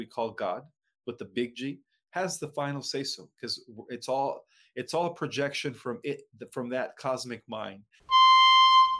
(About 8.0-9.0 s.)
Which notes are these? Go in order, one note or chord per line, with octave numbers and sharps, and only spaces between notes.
C6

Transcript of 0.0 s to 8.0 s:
we call god with the big g has the final say so because it's all it's all a projection from it from that cosmic mind.